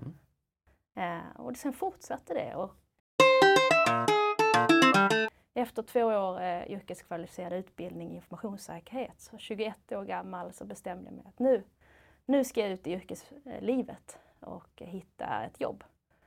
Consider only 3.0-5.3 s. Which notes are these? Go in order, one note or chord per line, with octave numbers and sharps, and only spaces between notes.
C5
G4
C5
E5
A#2
G#4
A4
A#2
E4
C4
G3
A3